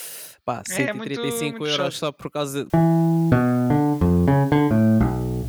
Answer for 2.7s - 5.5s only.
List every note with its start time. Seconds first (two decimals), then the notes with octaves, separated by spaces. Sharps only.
2.74 E3
3.32 B2
3.70 D3
4.01 F2
4.28 C#3
4.52 D3
4.71 A2
5.00 B1